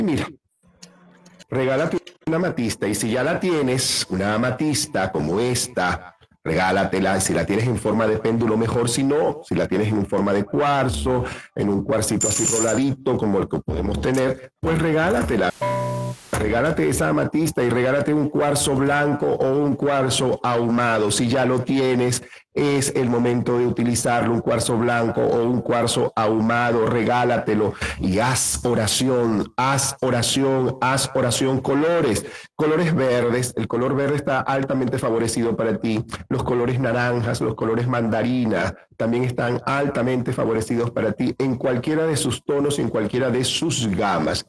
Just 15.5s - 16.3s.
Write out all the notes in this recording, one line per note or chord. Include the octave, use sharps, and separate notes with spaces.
B1 D5 B5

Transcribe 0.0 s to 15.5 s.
Y mira, regálate una amatista. Y si ya la tienes, una amatista como esta, regálatela. Si la tienes en forma de péndulo, mejor. Si no, si la tienes en forma de cuarzo, en un cuarcito así roladito, como el que podemos tener, pues regálatela.